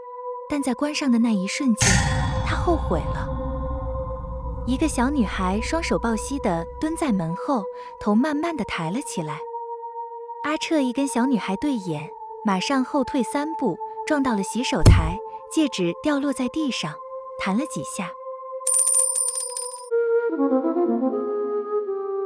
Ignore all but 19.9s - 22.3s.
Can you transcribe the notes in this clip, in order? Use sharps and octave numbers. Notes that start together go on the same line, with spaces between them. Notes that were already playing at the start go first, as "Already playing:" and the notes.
Already playing: A#4
E4
C#4
C4
E4
F4
A#3
C4
G#4
G4